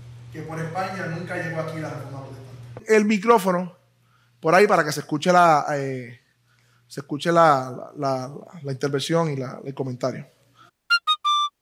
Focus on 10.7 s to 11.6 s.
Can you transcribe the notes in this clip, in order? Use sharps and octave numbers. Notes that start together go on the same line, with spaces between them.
F6
D#6
D6